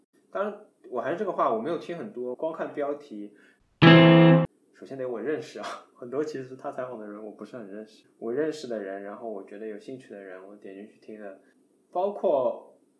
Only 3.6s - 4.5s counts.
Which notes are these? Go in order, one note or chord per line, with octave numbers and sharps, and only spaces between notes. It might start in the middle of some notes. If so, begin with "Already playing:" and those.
E3 C4